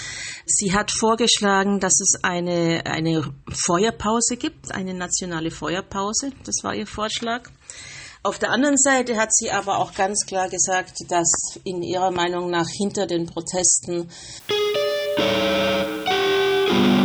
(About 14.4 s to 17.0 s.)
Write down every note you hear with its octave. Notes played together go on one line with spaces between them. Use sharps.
G#4
D5
D#4 A4 C#5
G4 F#5
G3 B3 F4 G#4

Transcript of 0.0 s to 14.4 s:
Sie hat vorgeschlagen, dass es eine, eine Feuerpause gibt, eine nationale Feuerpause. Das war ihr Vorschlag. Auf der anderen Seite hat sie aber auch ganz klar gesagt, dass in ihrer Meinung nach hinter den Protesten